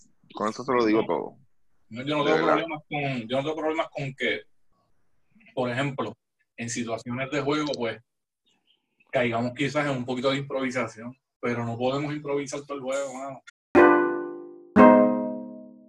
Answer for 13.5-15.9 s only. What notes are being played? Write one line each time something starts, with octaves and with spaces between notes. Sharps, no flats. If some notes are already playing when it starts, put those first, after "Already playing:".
D4 F4 G4 B4
G#3 B3 D#4 C5